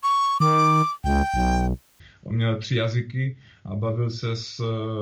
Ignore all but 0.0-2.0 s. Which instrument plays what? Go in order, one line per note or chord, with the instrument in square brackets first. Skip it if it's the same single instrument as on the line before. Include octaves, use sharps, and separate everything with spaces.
[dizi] C#6
[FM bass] D#3 [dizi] D6
[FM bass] C#2 [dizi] G5
[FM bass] B1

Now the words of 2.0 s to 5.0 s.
On měl tři jazyky a bavil se s